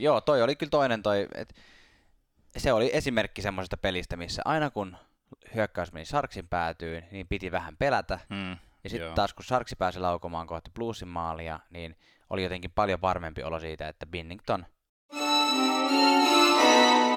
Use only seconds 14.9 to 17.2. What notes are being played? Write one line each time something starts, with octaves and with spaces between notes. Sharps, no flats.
D4 F#4 A4 E6
C4 D#4 G4
C#4 F#4 A4 F6
D4 F4 A4 E6
B3 D#4 F#4 A4 B5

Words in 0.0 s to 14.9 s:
Joo, toi oli kyllä toinen toi, et, se oli esimerkki semmoisesta pelistä, missä aina kun hyökkäys meni Sarksin päätyyn, niin piti vähän pelätä. Hmm, ja sitten taas kun Sarksi pääsi laukomaan kohti Bluesin maalia, niin oli jotenkin paljon varmempi olo siitä, että Binnington